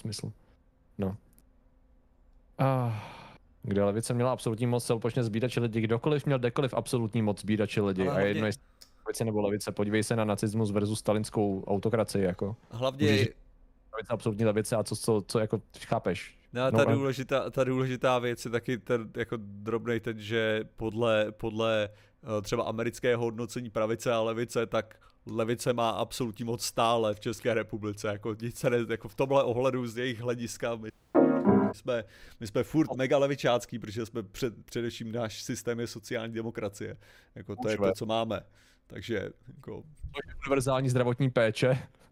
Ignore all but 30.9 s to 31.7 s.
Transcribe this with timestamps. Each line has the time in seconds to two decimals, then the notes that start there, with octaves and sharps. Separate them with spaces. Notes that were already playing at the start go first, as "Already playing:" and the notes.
31.15 D#3 A#3 C4 C#4 D#4 F4
31.45 C2 G#2 G3